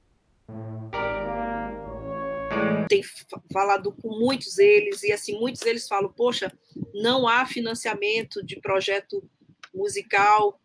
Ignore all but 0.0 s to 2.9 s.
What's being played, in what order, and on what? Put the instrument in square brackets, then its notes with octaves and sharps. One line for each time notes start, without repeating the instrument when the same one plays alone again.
[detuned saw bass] A2
[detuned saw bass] G#1 [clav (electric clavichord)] G4 A#4 D5
[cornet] A#3
[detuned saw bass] A1 [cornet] C#5
[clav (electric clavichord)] A2 G#3 D5 [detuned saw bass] E3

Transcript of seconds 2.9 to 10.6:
tem falado com muitos deles e assim muitos deles falam, poxa, não há financiamento de projeto musical